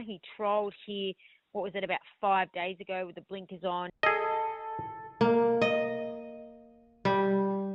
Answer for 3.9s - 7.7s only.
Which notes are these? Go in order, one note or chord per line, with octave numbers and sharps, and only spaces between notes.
G#4 A4 D#5
A#3
D#5
G3